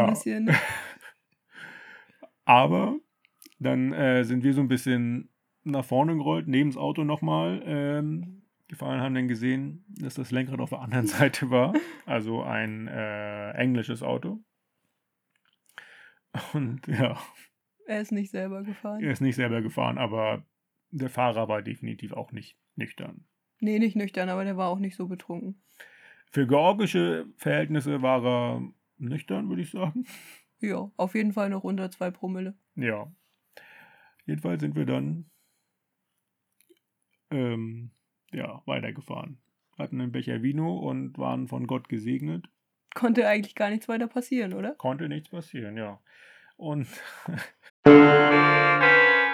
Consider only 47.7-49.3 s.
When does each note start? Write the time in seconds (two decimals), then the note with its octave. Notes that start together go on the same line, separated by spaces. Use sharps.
47.86 D3 F#3 F4 F#4
48.30 F3 A#3 D5
48.81 C#4 B4 C5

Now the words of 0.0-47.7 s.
Ein bisschen. Aber dann äh, sind wir so ein bisschen nach vorne gerollt, neben das Auto nochmal ähm, gefahren, haben dann gesehen, dass das Lenkrad auf der anderen Seite war. Also ein äh, englisches Auto. Und ja. Er ist nicht selber gefahren. Er ist nicht selber gefahren, aber der Fahrer war definitiv auch nicht nüchtern. Nee, nicht nüchtern, aber der war auch nicht so betrunken. Für georgische Verhältnisse war er nüchtern, würde ich sagen. Ja, auf jeden Fall noch unter zwei Promille. Ja. Jedenfalls sind wir dann ähm, ja, weitergefahren. Hatten einen Becher Vino und waren von Gott gesegnet. Konnte eigentlich gar nichts weiter passieren, oder? Konnte nichts passieren, ja. Und